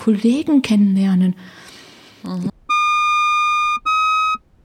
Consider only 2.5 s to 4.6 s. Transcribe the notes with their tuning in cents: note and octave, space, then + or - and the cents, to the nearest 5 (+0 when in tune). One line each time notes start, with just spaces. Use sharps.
D#6 -45
D#6 +30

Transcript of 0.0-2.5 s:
Kollegen kennenlernen? Mhm.